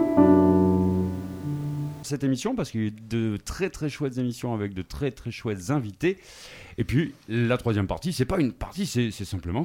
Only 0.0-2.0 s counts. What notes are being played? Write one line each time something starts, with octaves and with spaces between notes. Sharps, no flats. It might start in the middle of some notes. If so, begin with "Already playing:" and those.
Already playing: D4 E4
F#2 D4
D3